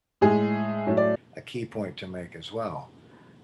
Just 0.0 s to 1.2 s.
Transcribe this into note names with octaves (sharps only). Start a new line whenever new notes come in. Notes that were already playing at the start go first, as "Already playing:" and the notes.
A2 G#3 G#4
A2 F#3 A3
D5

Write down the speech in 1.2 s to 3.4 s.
a key point to make as well,